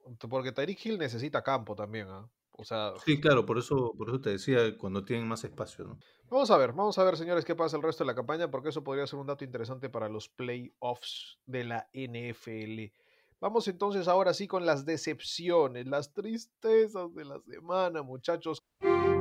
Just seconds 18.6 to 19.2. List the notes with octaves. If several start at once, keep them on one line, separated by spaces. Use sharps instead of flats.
F#2 C#3 F3 G#3 F4 G4